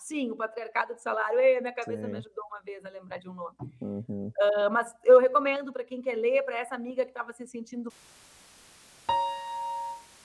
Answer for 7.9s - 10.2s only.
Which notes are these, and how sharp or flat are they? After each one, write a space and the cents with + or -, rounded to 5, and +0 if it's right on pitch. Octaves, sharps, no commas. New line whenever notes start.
C#5 +0 A#5 +0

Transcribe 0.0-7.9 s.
Sim, o patriarcado do salário. Ei, minha cabeça sim. me ajudou uma vez a lembrar de um nome. Uhum. Uh, mas eu recomendo para quem quer ler, para essa amiga que estava se sentindo